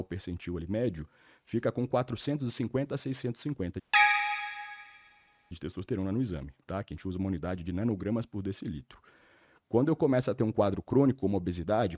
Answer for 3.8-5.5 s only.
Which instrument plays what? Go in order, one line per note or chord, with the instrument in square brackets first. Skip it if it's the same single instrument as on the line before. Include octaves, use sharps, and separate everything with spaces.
[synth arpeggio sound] G#5 D#6 G#6 A#6 C#7 D7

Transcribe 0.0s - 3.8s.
percentil ali médio, fica com 450 a 650